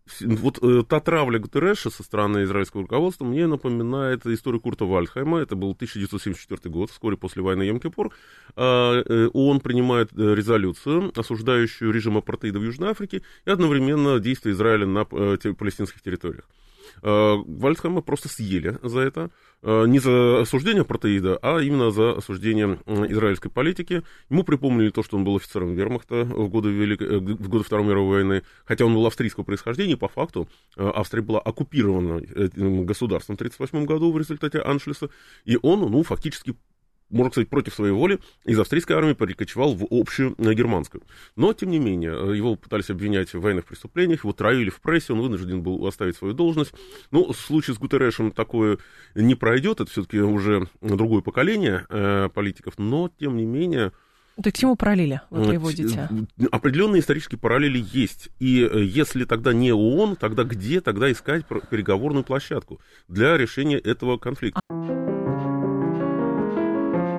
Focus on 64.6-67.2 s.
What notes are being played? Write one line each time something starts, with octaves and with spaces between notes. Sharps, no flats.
E3
C4
G3
C#3
C#4
G3
E3
C#4
A#3
G#3
E4
C#4
F3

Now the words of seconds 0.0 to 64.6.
вот э, та травля Гутерреша со стороны израильского руководства мне напоминает историю Курта Вальдхайма. Это был 1974 год, вскоре после войны Йом-Кипур. А, э, ООН принимает э, резолюцию, осуждающую режим апартеида в Южной Африке и одновременно действия Израиля на палестинских территориях. Э, Вальдхайма просто съели за это. Э, не за осуждение протеида, а именно за осуждение израильской политики. Ему припомнили то, что он был офицером вермахта в годы, Велик... Э, в годы Второй мировой войны. Хотя он был австрийского происхождения, по факту Австрия была оккупирована государством в 1938 году в результате Аншлиса. И он, ну, фактически можно сказать, против своей воли, из австрийской армии перекочевал в общую э, германскую. Но, тем не менее, э, его пытались обвинять в военных преступлениях, его травили в прессе, он вынужден был оставить свою должность. Ну, в случае с Гутеррешем такое не пройдет, это все-таки уже другое поколение э, политиков, но, тем не менее... То к чему параллели вы приводите? Определенные исторические параллели есть. И если тогда не ООН, тогда где тогда искать переговорную площадку для решения этого конфликта?